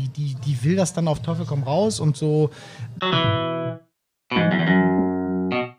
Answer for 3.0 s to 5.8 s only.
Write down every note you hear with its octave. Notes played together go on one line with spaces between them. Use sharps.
F#3
B2 E3
G#2
B2
B2
G#2 E3
E2 F#3
E2 E3
F#2 F#3
E3
F#3
B2